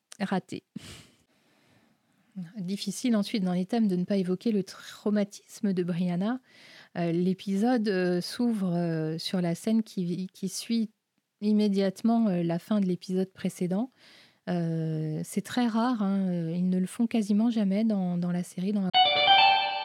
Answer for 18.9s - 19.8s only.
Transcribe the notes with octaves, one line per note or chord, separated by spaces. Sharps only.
F#5
D5
D5
G5
A5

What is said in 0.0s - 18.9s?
raté. Difficile ensuite dans les thèmes de ne pas évoquer le traumatisme de Brianna. Euh, l'épisode euh, s'ouvre euh, sur la scène qui, suit immédiatement la fin de l'épisode précédent. c'est très rare, hein, ils ne le font quasiment jamais dans, dans, la série, dans